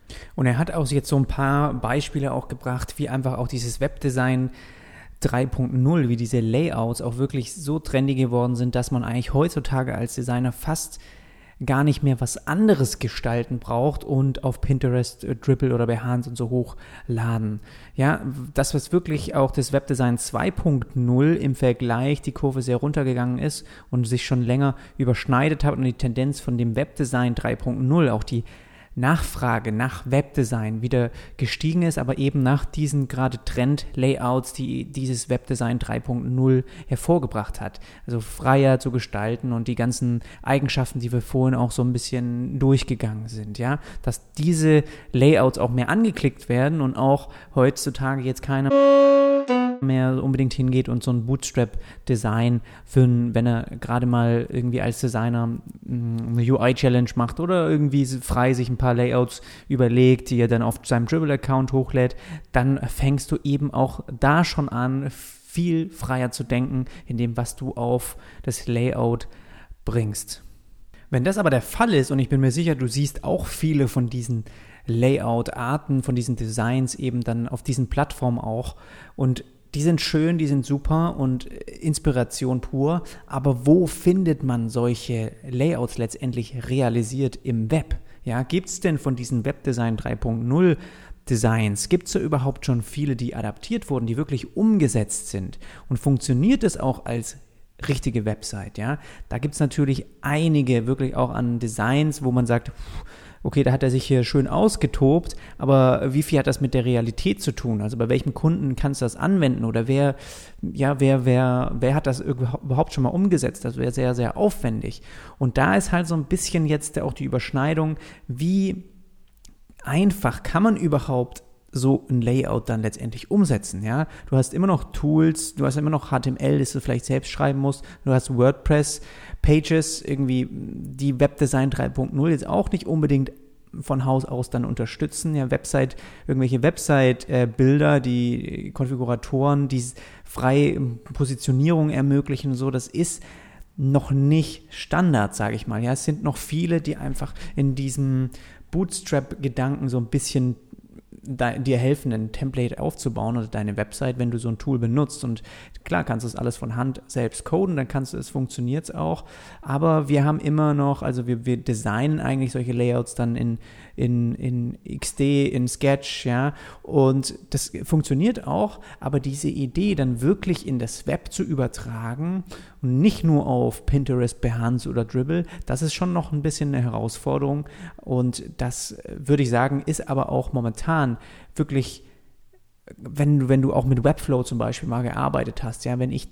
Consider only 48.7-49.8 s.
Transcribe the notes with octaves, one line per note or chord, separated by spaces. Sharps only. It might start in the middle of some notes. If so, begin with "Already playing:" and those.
Already playing: C#4
B3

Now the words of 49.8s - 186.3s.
mehr unbedingt hingeht und so ein Bootstrap-Design für, wenn er gerade mal irgendwie als Designer mm, eine UI-Challenge macht oder irgendwie frei sich ein paar Layouts überlegt, die er dann auf seinem Dribble-Account hochlädt, dann fängst du eben auch da schon an, viel freier zu denken in dem, was du auf das Layout bringst. Wenn das aber der Fall ist, und ich bin mir sicher, du siehst auch viele von diesen Layout-Arten, von diesen Designs eben dann auf diesen Plattformen auch, und die sind schön, die sind super und Inspiration pur, aber wo findet man solche Layouts letztendlich realisiert im Web? Ja, gibt es denn von diesen Webdesign 3.0 Designs, gibt es da überhaupt schon viele, die adaptiert wurden, die wirklich umgesetzt sind? Und funktioniert es auch als richtige Website, ja? Da gibt es natürlich einige wirklich auch an Designs, wo man sagt, pff, okay, da hat er sich hier schön ausgetobt, aber wie viel hat das mit der Realität zu tun? Also bei welchem Kunden kannst du das anwenden oder wer, ja, wer, wer, wer hat das überhaupt schon mal umgesetzt? Das wäre sehr, sehr aufwendig. Und da ist halt so ein bisschen jetzt auch die Überschneidung, wie einfach kann man überhaupt so ein Layout dann letztendlich umsetzen, ja. Du hast immer noch Tools, du hast immer noch HTML, das du vielleicht selbst schreiben musst, du hast WordPress, Pages, irgendwie die Webdesign 3.0 jetzt auch nicht unbedingt von Haus aus dann unterstützen. Ja, Website, irgendwelche Website-Bilder, die Konfiguratoren, die freie Positionierung ermöglichen, so, das ist noch nicht Standard, sage ich mal. Ja, es sind noch viele, die einfach in diesem Bootstrap-Gedanken so ein bisschen dir helfen, ein Template aufzubauen oder deine Website, wenn du so ein Tool benutzt. Und klar kannst du es alles von Hand selbst coden, dann kannst du es, funktioniert es auch. Aber wir haben immer noch, also wir, wir designen eigentlich solche Layouts dann in, in, in XD, in Sketch, ja. Und das funktioniert auch, aber diese Idee dann wirklich in das Web zu übertragen und nicht nur auf Pinterest, Behance oder Dribble, das ist schon noch ein bisschen eine Herausforderung. Und das würde ich sagen, ist aber auch momentan wirklich wenn du, wenn du auch mit Webflow zum Beispiel mal gearbeitet hast, ja, wenn ich